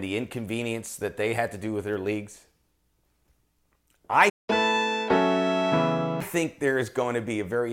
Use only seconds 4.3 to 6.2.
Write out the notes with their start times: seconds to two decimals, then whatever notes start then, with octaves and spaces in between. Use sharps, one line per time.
4.49 A3 E4 B4 A5
5.10 F#3 C#4 F#4 A4 E5
5.72 C#3 E3 B3 E4